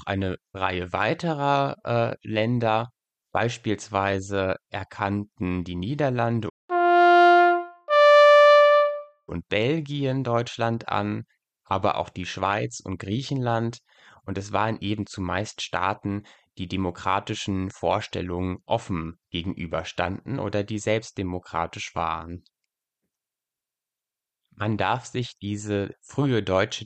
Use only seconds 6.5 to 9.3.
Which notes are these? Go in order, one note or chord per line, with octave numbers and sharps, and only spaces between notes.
F4
D5